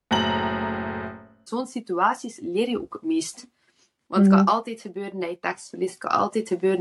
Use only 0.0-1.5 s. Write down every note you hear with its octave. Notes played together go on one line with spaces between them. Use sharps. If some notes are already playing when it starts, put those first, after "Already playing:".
F#1 A2 A#5 F#7